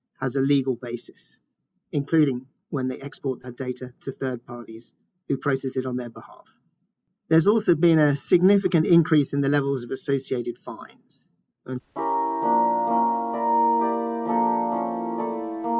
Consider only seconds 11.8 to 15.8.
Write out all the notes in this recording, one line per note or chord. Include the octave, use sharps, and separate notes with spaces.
C#4 E4 G4 A#4
F3 A#3 D4
A#3 C#4 E4
E4 A#4 D5
E4 G4 D5
F3 A#3 D4 A4
F3 C#4 E4
A3 E4 A4 D5
A#3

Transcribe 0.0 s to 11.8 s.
has a legal basis, including when they export that data to third parties who process it on their behalf. There's also been a significant increase in the levels of associated fines. And